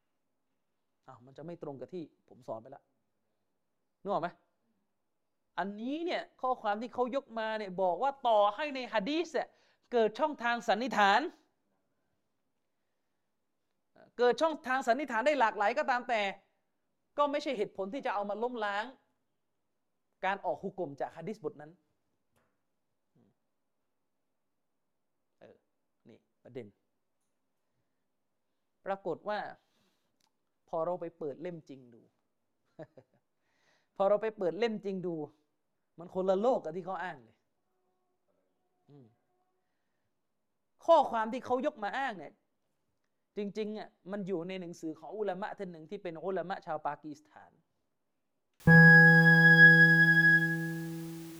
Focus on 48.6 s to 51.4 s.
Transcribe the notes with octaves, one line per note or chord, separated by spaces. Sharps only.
E3 G#6